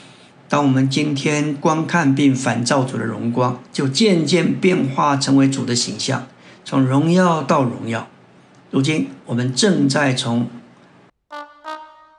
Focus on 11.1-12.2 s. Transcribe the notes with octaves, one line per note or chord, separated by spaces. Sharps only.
D4
D#4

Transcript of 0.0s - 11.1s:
当我们今天观看并反照主的荣光，就渐渐变化成为主的形象，从荣耀到荣耀。如今我们正在从